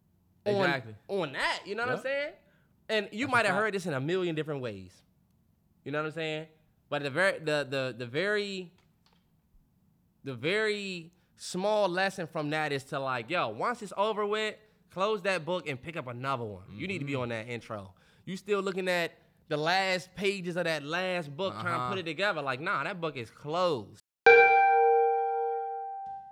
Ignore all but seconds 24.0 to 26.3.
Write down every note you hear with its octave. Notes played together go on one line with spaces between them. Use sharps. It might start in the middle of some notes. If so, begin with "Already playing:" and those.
A#4 G5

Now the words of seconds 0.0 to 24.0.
on, Exactly. on that. You know what I'm saying? And you That's might have heard this in a million different ways. You know what I'm saying? But the very the the the very the very small lesson from that is to like, yo, once it's over with, close that book and pick up another one. You need to Mm-hmm. be on that intro. You still looking at the last pages of that last book trying to Uh-huh. put it together. Like, nah, that book is closed.